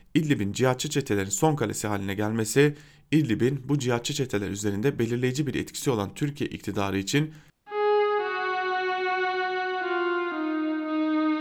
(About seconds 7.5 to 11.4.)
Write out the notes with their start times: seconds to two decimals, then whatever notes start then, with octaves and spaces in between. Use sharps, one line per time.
7.70 G#4
8.23 F#4
9.81 F4
10.34 D#4
10.87 D#4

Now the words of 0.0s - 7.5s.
İdlib'in cihatçı çetelerin son kalesi haline gelmesi, İdlib'in bu cihatçı çeteler üzerinde belirleyici bir etkisi olan Türkiye iktidarı için